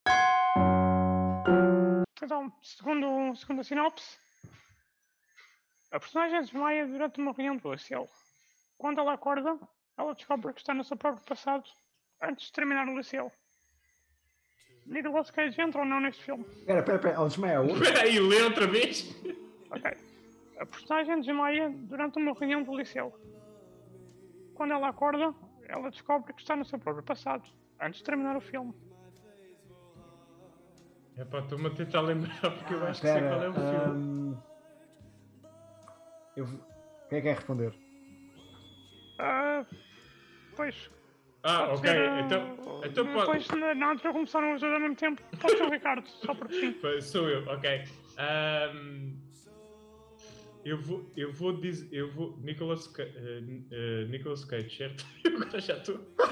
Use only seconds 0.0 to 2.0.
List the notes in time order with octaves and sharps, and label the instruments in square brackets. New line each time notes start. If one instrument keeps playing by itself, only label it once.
[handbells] F#5 C6 [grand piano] G#6
[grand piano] F#2
F3 F#3 F6